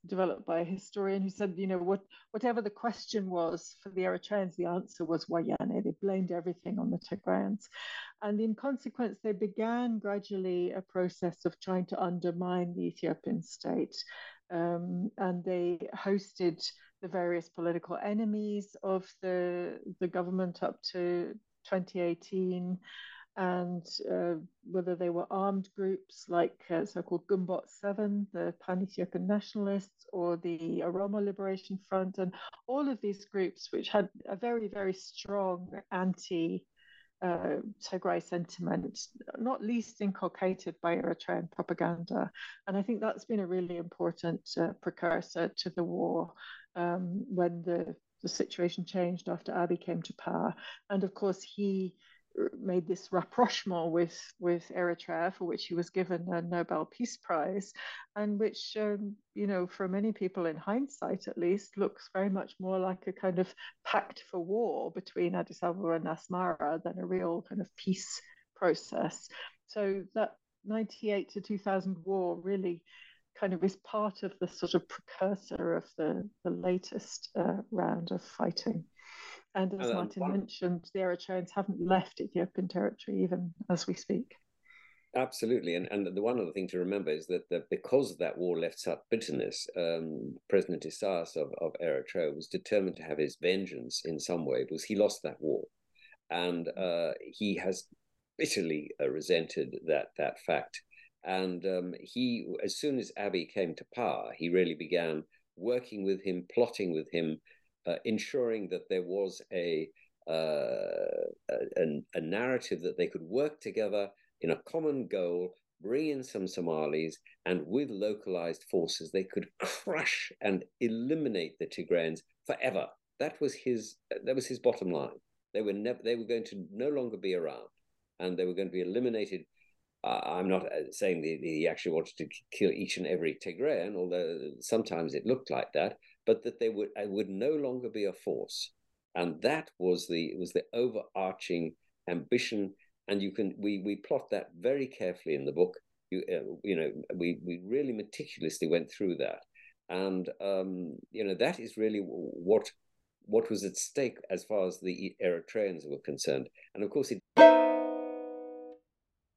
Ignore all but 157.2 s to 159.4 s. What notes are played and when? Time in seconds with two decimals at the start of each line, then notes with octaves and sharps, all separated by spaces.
157.37 B3 D#4 C5 E5